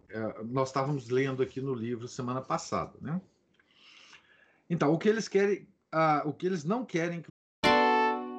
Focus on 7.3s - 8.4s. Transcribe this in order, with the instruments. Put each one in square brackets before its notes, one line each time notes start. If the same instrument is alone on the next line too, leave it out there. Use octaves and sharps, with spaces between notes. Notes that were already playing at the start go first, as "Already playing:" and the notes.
[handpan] B3 D4 [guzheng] F#4 C6 [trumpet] A4 [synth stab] D5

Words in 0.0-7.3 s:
é, nós estávamos lendo aqui no livro semana passada, né? Então, o que eles querem, ah, o que eles não querem que